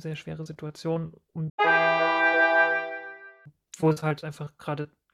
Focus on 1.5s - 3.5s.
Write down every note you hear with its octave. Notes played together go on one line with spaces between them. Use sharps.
G#4
E3 G4
E3
E3